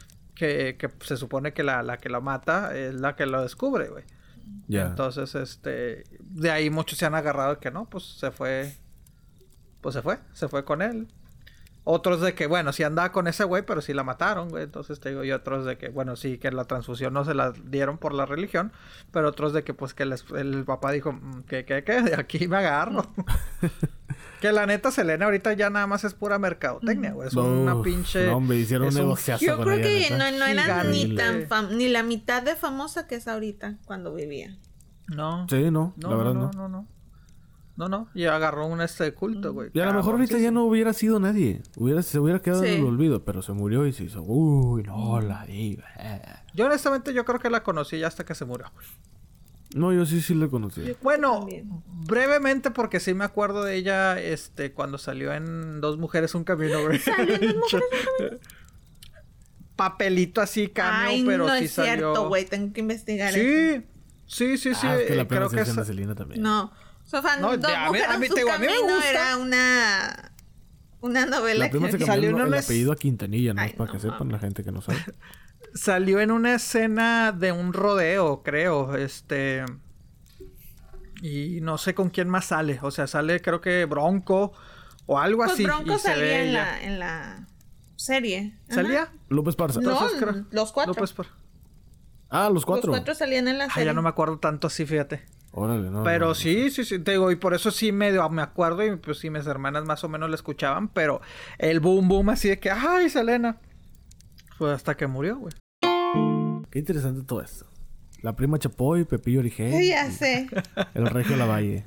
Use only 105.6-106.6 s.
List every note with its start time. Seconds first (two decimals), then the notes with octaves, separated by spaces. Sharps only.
105.83 F4 A5 C#6
106.14 D#3 A3